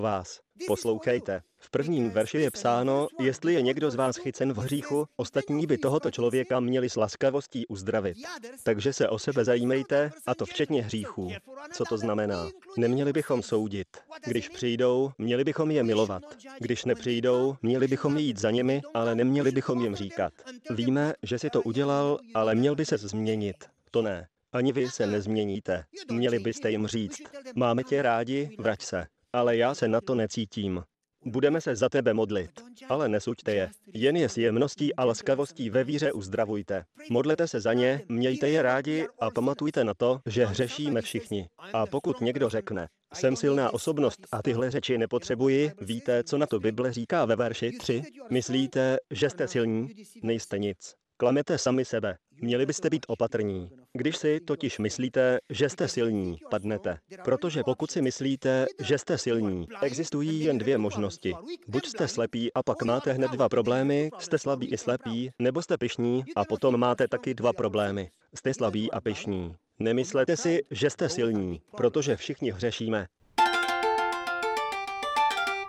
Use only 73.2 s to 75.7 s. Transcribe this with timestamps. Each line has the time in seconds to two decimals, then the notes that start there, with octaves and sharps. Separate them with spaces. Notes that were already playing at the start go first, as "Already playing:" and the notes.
73.38 F4 A5
73.46 G5
73.53 C5 F5
73.63 G5
73.68 F4
73.83 A4
73.98 F4
74.12 C5
74.27 F4
74.43 A4
74.57 D5
74.72 G4
74.87 G4
75.03 D5
75.16 D5 A5
75.30 G4 G5
75.37 F5
75.47 G4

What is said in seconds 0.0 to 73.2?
vás. Poslouchejte. V prvním verši je psáno, jestli je někdo z vás chycen v hříchu, ostatní by tohoto člověka měli s laskavostí uzdravit. Takže se o sebe zajímejte, a to včetně hříchů. Co to znamená? Neměli bychom soudit. Když přijdou, měli bychom je milovat. Když nepřijdou, měli bychom jít za nimi, ale neměli bychom jim říkat. Víme, že si to udělal, ale měl by se změnit. To ne. Ani vy se nezměníte. Měli byste jim říct, máme tě rádi, vrať se. Ale já se na to necítím. Budeme se za tebe modlit, ale nesuďte je. Jen je s jemností a laskavostí ve víře uzdravujte. Modlete se za ně, mějte je rádi a pamatujte na to, že hřešíme všichni. A pokud někdo řekne, jsem silná osobnost a tyhle řeči nepotřebuji, víte, co na to Bible říká ve verši 3? Myslíte, že jste silní? Nejste nic. Klamete sami sebe. Měli byste být opatrní. Když si totiž myslíte, že jste silní, padnete. Protože pokud si myslíte, že jste silní, existují jen dvě možnosti. Buď jste slepí a pak máte hned dva problémy, jste slabí i slepí, nebo jste pišní a potom máte taky dva problémy. Jste slabí a pišní. Nemyslete si, že jste silní, protože všichni hřešíme.